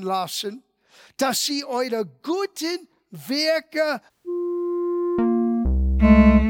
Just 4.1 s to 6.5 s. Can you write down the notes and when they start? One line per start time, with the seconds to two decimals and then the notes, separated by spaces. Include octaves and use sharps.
4.27 F4
5.18 A#3
5.65 C2
6.01 G#3 A3